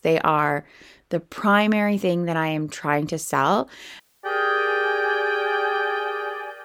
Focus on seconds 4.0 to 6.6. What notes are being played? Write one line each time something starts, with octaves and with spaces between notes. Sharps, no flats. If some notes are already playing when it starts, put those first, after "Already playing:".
G4 G#4 A#4 D5 G5 G#5